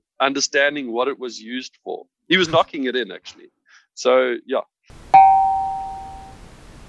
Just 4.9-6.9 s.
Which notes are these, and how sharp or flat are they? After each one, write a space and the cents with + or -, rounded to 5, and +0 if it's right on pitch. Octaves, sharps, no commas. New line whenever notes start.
G5 -20 A#5 +0